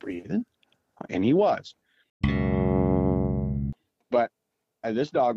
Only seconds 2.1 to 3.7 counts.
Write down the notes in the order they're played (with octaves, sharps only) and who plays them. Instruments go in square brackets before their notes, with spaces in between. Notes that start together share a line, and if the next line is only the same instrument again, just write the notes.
[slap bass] C#2 B2 [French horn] F#2